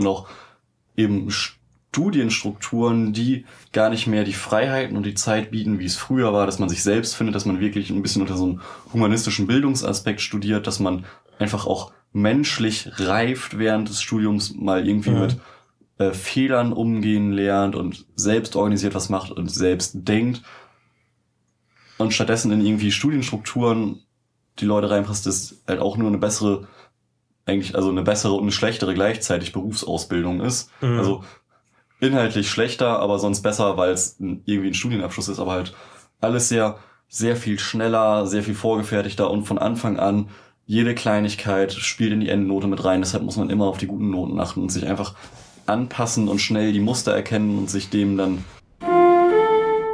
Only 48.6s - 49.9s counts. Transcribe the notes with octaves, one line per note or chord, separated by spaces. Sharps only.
F4
A4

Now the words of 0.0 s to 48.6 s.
und auch eben Studienstrukturen, die gar nicht mehr die Freiheiten und die Zeit bieten, wie es früher war, dass man sich selbst findet, dass man wirklich ein bisschen unter so einem humanistischen Bildungsaspekt studiert, dass man einfach auch menschlich reift während des Studiums, mal irgendwie Mhm. mit äh, Fehlern umgehen lernt und selbst organisiert was macht und selbst denkt und stattdessen in irgendwie Studienstrukturen die Leute reinpasst, ist halt auch nur eine bessere, eigentlich also eine bessere und eine schlechtere gleichzeitig Berufsausbildung ist. Mhm. Also inhaltlich schlechter, aber sonst besser, weil es irgendwie ein Studienabschluss ist, aber halt alles sehr, sehr viel schneller, sehr viel vorgefertigter und von Anfang an jede Kleinigkeit spielt in die Endnote mit rein. Deshalb muss man immer auf die guten Noten achten und sich einfach anpassen und schnell die Muster erkennen und sich dem dann